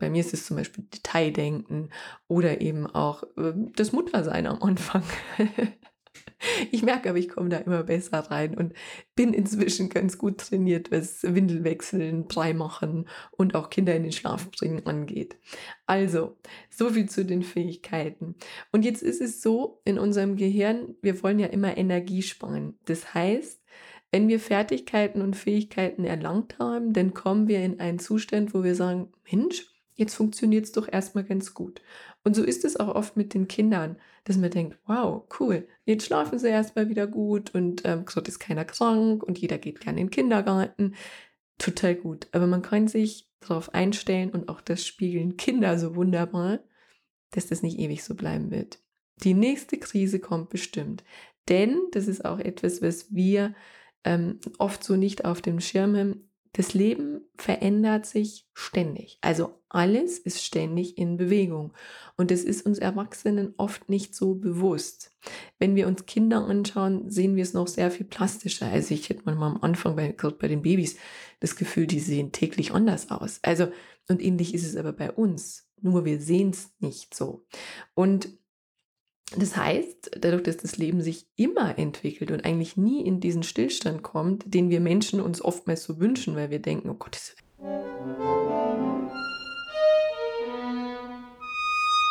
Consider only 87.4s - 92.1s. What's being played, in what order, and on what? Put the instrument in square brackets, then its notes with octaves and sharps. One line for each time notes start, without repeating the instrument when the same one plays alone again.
[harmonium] G3 C#4
B4
C3
F2 C#3 A4 C5
A3 B3 D4
C3 F#3 C4
[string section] F6
D#5
A#4
B3
[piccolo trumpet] D#6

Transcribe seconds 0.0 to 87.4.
Bei mir ist es zum Beispiel Detaildenken oder eben auch äh, das Muttersein am Anfang. Ich merke aber, ich komme da immer besser rein und bin inzwischen ganz gut trainiert, was Windelwechseln, Brei machen und auch Kinder in den Schlaf bringen angeht. Also, so viel zu den Fähigkeiten. Und jetzt ist es so in unserem Gehirn, wir wollen ja immer Energie sparen. Das heißt, wenn wir Fertigkeiten und Fähigkeiten erlangt haben, dann kommen wir in einen Zustand, wo wir sagen, Mensch, jetzt funktioniert es doch erstmal ganz gut. Und so ist es auch oft mit den Kindern, dass man denkt, wow, cool, jetzt schlafen sie erstmal wieder gut und ähm, so ist keiner krank und jeder geht gerne in den Kindergarten. Total gut. Aber man kann sich darauf einstellen und auch das spiegeln Kinder so wunderbar, dass das nicht ewig so bleiben wird. Die nächste Krise kommt bestimmt. Denn, das ist auch etwas, was wir ähm, oft so nicht auf dem Schirm das Leben verändert sich ständig. Also alles ist ständig in Bewegung. Und das ist uns Erwachsenen oft nicht so bewusst. Wenn wir uns Kinder anschauen, sehen wir es noch sehr viel plastischer. Also ich hätte manchmal am Anfang bei, bei den Babys das Gefühl, die sehen täglich anders aus. Also, und ähnlich ist es aber bei uns. Nur wir sehen es nicht so. Und das heißt, dadurch, dass das Leben sich immer entwickelt und eigentlich nie in diesen Stillstand kommt, den wir Menschen uns oftmals so wünschen, weil wir denken, oh Gott, das ist